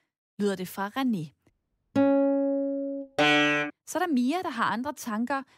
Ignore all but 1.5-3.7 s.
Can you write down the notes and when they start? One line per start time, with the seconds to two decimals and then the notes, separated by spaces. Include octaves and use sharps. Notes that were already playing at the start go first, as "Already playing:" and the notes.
1.96 C#4
3.19 D3